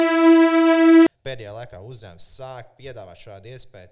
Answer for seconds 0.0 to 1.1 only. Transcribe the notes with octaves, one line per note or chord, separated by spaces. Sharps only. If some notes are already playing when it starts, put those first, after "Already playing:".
Already playing: E4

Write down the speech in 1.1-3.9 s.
pēdējā laikā uzņēmums sāk piedāvāt šādu iespēju.